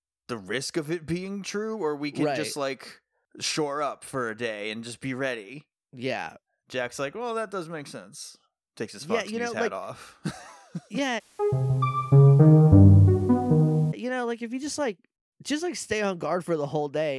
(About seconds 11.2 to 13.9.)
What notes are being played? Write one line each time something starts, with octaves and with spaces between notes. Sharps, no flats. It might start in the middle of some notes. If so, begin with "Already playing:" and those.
G#4
C3
C3
D6
C#3
D#3
G2
G2
F#4
B3
D#3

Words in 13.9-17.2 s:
You know, like if you just like just like stay on guard for the whole day.